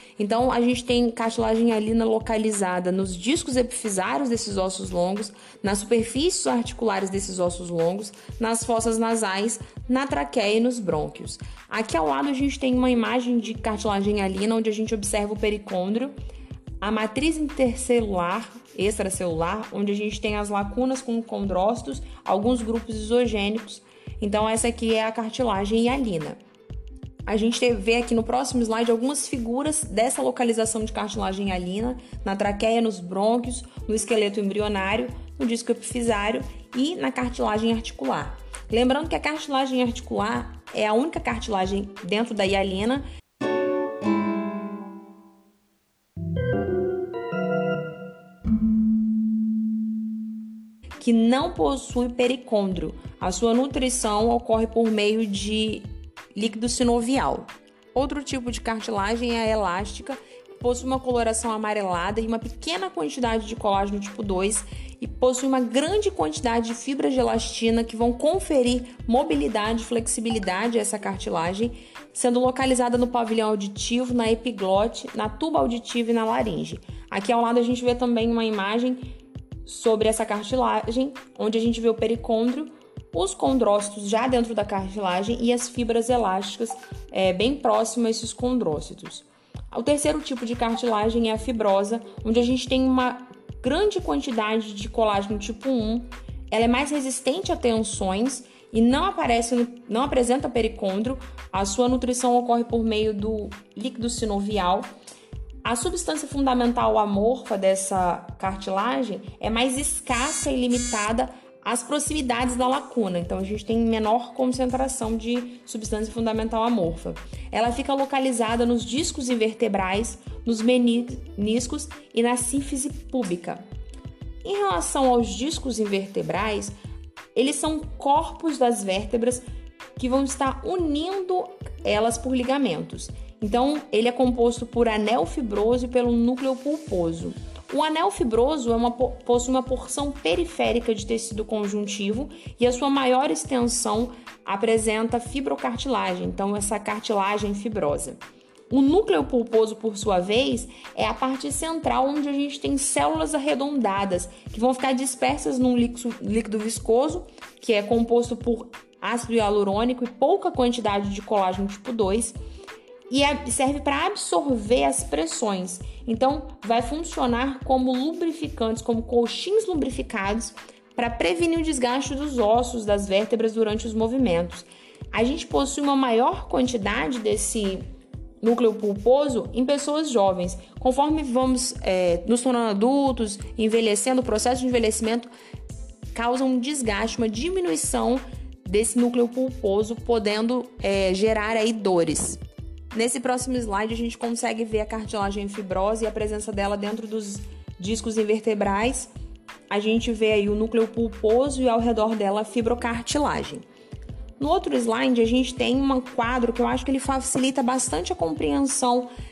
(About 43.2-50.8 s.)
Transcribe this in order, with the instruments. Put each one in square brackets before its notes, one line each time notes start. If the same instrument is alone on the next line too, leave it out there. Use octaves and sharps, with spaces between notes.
[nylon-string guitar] D4 F#4 A4 C5 C#5
G3 G#3 E4
[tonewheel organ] F#2 E3
F2 B2 B4 C5 G6
G3 G#3 D4 G4 F5
F4 F#4
A#4 F5 B5
D#3 F#3 B4 E5 F5 F6
[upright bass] G#3 A3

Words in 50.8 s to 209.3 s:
que não possui pericôndrio. A sua nutrição ocorre por meio de líquido sinovial. Outro tipo de cartilagem é a elástica, possui uma coloração amarelada e uma pequena quantidade de colágeno tipo 2 e possui uma grande quantidade de fibras de elastina que vão conferir mobilidade e flexibilidade a essa cartilagem, sendo localizada no pavilhão auditivo, na epiglote, na tuba auditiva e na laringe. Aqui ao lado a gente vê também uma imagem sobre essa cartilagem, onde a gente vê o pericôndrio, os condrócitos já dentro da cartilagem e as fibras elásticas é, bem próximas a esses condrócitos. O terceiro tipo de cartilagem é a fibrosa, onde a gente tem uma grande quantidade de colágeno tipo 1, ela é mais resistente a tensões e não aparece, não apresenta pericôndrio. A sua nutrição ocorre por meio do líquido sinovial. A substância fundamental amorfa dessa cartilagem é mais escassa e limitada às proximidades da lacuna. Então a gente tem menor concentração de substância fundamental amorfa. Ela fica localizada nos discos invertebrais, nos meniscos e na sífise púbica. Em relação aos discos invertebrais, eles são corpos das vértebras que vão estar unindo elas por ligamentos. Então, ele é composto por anel fibroso e pelo núcleo pulposo. O anel fibroso é uma, possui uma porção periférica de tecido conjuntivo e a sua maior extensão apresenta fibrocartilagem, então essa cartilagem fibrosa. O núcleo pulposo, por sua vez, é a parte central onde a gente tem células arredondadas que vão ficar dispersas num líquido viscoso, que é composto por ácido hialurônico e pouca quantidade de colágeno tipo 2 e é, serve para absorver as pressões. Então, vai funcionar como lubrificantes, como colchins lubrificados para prevenir o desgaste dos ossos das vértebras durante os movimentos. A gente possui uma maior quantidade desse núcleo pulposo em pessoas jovens. Conforme vamos é, nos tornando adultos, envelhecendo, o processo de envelhecimento causa um desgaste, uma diminuição desse núcleo pulposo, podendo é, gerar aí dores. Nesse próximo slide, a gente consegue ver a cartilagem fibrosa e a presença dela dentro dos discos invertebrais. A gente vê aí o núcleo pulposo e ao redor dela a fibrocartilagem. No outro slide, a gente tem um quadro que eu acho que ele facilita bastante a compreensão